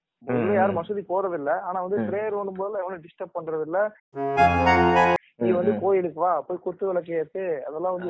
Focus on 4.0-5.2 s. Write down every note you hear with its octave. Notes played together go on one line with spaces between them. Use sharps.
C#3
F2 F5 G#5
F3
F#5 A#5
F3
G#5 B5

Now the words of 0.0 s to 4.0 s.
உள்ள ம், யாரும். மசூதி போறது இல்ல ஆனா வந்து. ப்ரேயர் பண்ணும்போது எவனும் டிஸ்டர்ப் பண்றது இல்ல